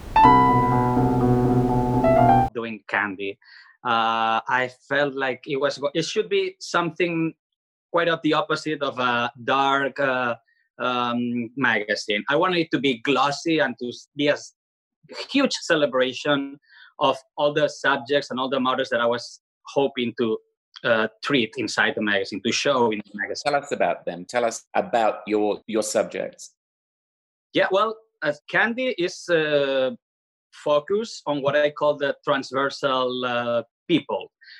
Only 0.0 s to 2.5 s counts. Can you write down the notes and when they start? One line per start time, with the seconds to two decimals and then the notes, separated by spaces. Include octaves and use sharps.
0.16 A5
0.24 C2 B5
0.49 B2
0.72 B2
0.96 C2
1.21 B2
1.45 C2
1.69 B2
1.93 C2
2.04 E5
2.16 B2 F5
2.29 G5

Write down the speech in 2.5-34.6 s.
doing candy, uh, I felt like it was, it should be something quite of the opposite of a dark, uh, um, magazine. I wanted it to be glossy and to be a huge celebration of all the subjects and all the matters that I was hoping to uh, treat inside the magazine, to show in the magazine. Tell us about them. Tell us about your your subjects. Yeah, well, as Candy is uh, focused on what I call the transversal uh, people.